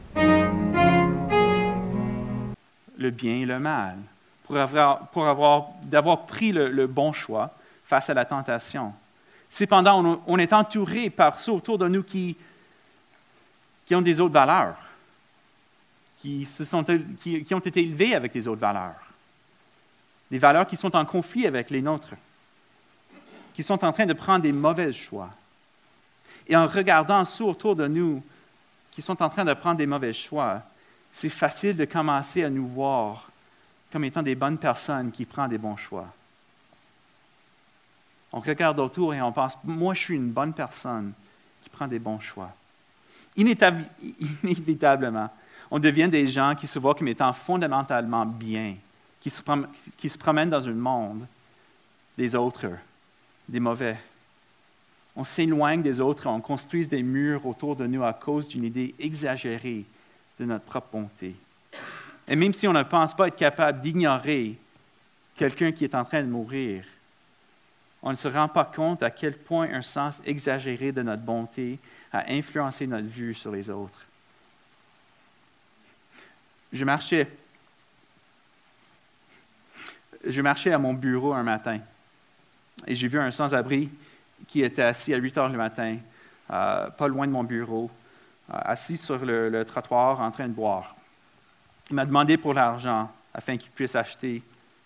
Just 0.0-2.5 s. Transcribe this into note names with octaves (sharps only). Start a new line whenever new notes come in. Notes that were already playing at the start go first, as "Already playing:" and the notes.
F#2 F3 G#3 D#4
F2 C#3 F3 F4
A#2 F#3 G#4
B2 G#3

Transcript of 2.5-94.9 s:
le bien et le mal, pour avoir, d'avoir pris le, le bon choix face à la tentation. Cependant, on, on est entouré par ceux autour de nous qui, qui ont des autres valeurs, qui, se sont, qui, qui ont été élevés avec des autres valeurs, des valeurs qui sont en conflit avec les nôtres, qui sont en train de prendre des mauvais choix. Et en regardant ceux autour de nous qui sont en train de prendre des mauvais choix, c'est facile de commencer à nous voir comme étant des bonnes personnes qui prennent des bons choix. On regarde autour et on pense, moi je suis une bonne personne qui prend des bons choix. Inévitablement, on devient des gens qui se voient comme étant fondamentalement bien, qui se, prom- qui se promènent dans un monde des autres, des mauvais. On s'éloigne des autres, on construit des murs autour de nous à cause d'une idée exagérée de notre propre bonté. Et même si on ne pense pas être capable d'ignorer quelqu'un qui est en train de mourir, on ne se rend pas compte à quel point un sens exagéré de notre bonté a influencé notre vue sur les autres. Je marchais, je marchais à mon bureau un matin et j'ai vu un sans-abri qui était assis à 8 heures le matin, euh, pas loin de mon bureau, euh, assis sur le, le trottoir en train de boire. Il m'a demandé pour l'argent afin qu'il puisse acheter